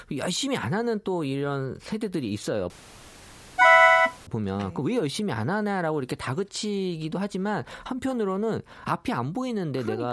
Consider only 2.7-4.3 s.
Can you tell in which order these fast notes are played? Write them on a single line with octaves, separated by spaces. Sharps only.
F#5 B5 E5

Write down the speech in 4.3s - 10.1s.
보면 네. 그왜 열심히 안 하냐라고 이렇게 다그치기도 하지만 한편으로는 앞이 안 보이는데 그러니까요.